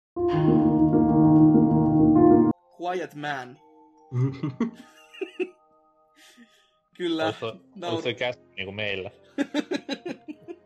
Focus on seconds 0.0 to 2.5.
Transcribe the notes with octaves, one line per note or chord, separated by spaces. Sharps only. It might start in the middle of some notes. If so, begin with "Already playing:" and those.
F4
D#3
A#3
D#3
D#3
A#3
D#3
D#3
D#3
A#3
D#3
D#3
A#3
F4
A#3